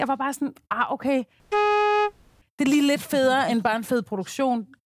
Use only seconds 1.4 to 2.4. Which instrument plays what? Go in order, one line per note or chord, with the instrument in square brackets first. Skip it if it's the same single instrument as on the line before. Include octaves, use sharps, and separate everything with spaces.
[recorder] G#4